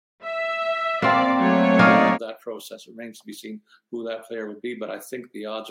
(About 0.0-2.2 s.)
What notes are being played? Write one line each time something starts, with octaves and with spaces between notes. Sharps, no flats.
E5
A#3 C4 D5
F#3 A3 C#5
A#3 C#4 D#4 A#4 D5 D#5